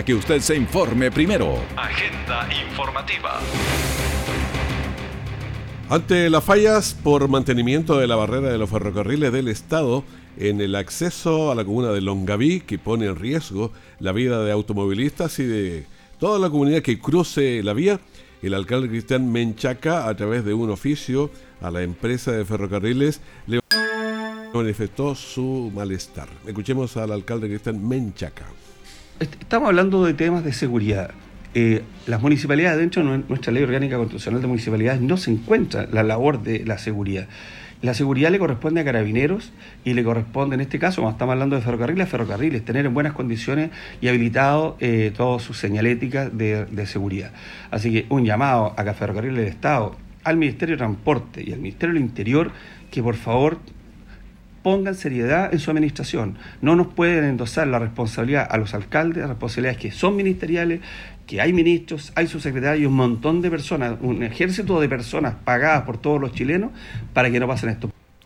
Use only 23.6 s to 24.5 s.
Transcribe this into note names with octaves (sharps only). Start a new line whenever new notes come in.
A3 G#6 A6